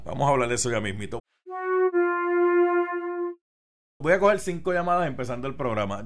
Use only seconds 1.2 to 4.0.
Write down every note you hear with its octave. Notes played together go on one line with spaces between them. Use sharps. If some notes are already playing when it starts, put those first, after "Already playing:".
F#4
F4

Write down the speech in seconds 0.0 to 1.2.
Vamos a hablar de eso ya mismito.